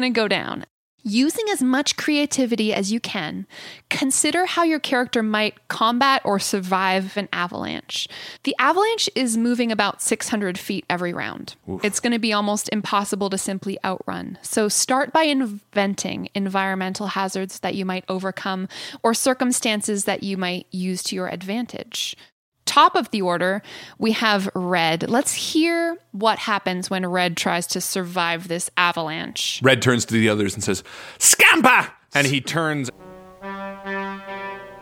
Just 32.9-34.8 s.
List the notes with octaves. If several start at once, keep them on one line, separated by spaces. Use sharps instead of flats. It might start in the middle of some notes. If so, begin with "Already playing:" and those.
Already playing: G2 D#3
F#3
G3
G3
B2 F#3 G3